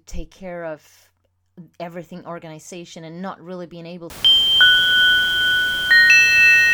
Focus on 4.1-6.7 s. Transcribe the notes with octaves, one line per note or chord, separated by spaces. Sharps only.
G7
F#6
A#6
E7